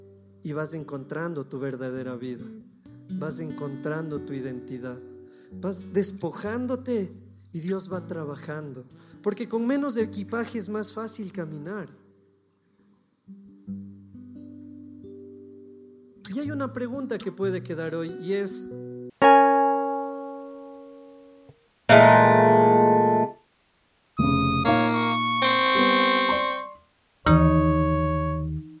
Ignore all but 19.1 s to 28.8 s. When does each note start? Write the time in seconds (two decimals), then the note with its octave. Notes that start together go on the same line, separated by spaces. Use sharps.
19.22 C#4 A#4 G#5
21.89 A#2 E3 G#3 A3
24.19 F1 C#3 D#6
24.65 A#2 A#3 D#4 C#5 F5
24.95 C#6
25.42 C4
25.75 G3 B3
26.29 D5 C6
27.26 D#2 D3 E3 D#4 C#5